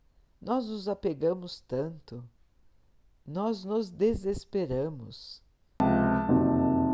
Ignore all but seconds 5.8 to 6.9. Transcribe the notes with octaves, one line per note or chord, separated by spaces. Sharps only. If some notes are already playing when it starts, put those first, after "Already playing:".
Already playing: C#2 C3 F3 A5
F#1 F2 C3 D#3 F#3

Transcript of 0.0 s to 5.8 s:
nós nos apegamos tanto, nós nos desesperamos,